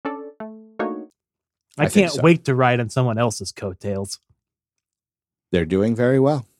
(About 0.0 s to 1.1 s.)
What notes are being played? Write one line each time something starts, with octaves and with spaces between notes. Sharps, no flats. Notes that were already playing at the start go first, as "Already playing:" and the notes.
C#4 D4 A4 D5
A3
A3 A#3 D4 D#4 F#4 C#5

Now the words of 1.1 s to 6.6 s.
I, I can't so. wait to ride on someone else's coattails. They're doing very well.